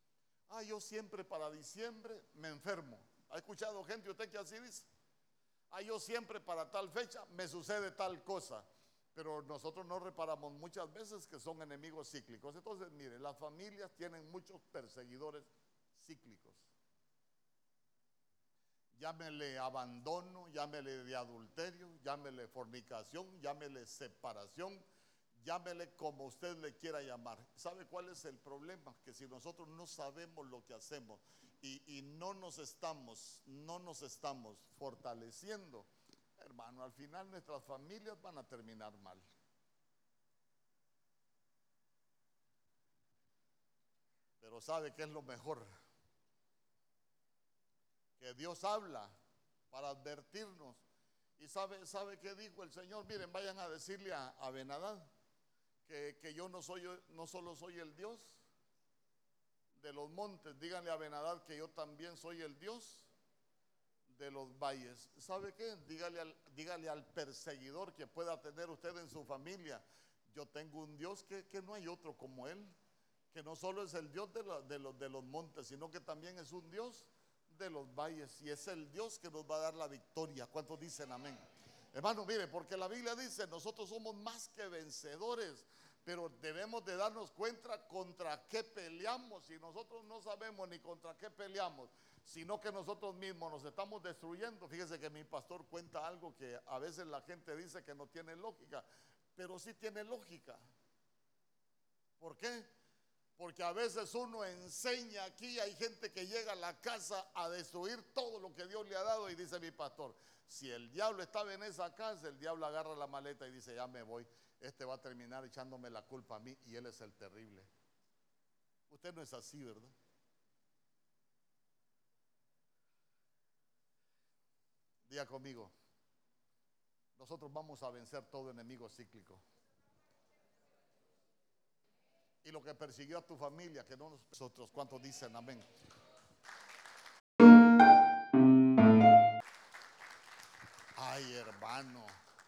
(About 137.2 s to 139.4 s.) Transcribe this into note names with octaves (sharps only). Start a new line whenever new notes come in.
A#3
G5
C3
A2
F5